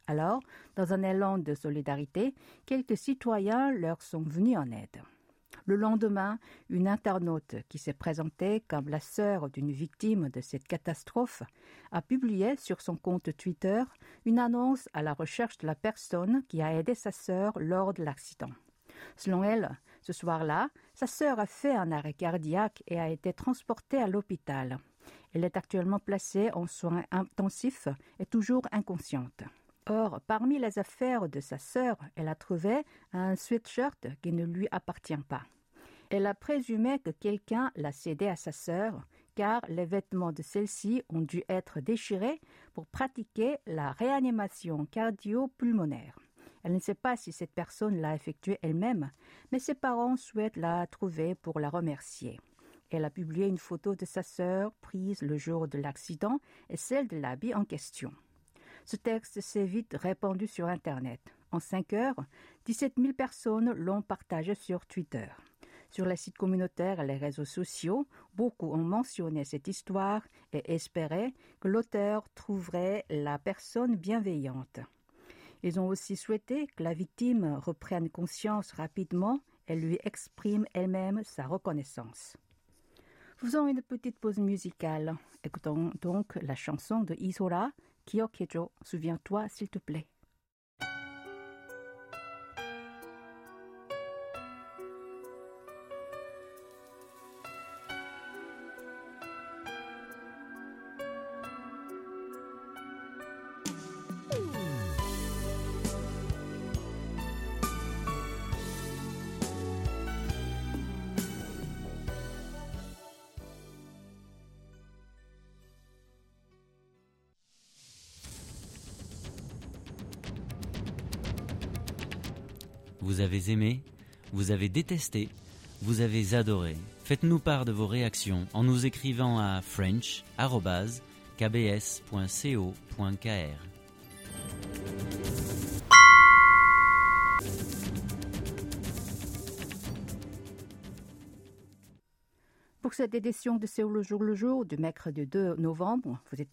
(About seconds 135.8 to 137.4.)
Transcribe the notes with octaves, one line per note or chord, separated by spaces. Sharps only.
C6 C#6 F6 B6 C7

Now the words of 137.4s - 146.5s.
Pour cette édition de Séoul le jour le jour du mercredi 2 novembre, vous êtes